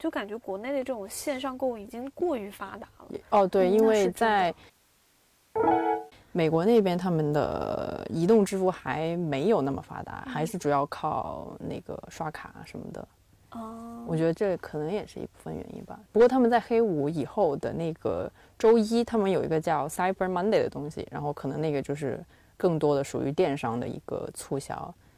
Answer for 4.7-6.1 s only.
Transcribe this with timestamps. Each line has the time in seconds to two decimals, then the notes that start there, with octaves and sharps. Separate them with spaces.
5.55 A4
5.59 A#4
5.63 E4
5.67 G#5
5.71 F#5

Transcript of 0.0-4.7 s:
就感觉国内的这种线上购物已经过于发达了。哦，对，因为在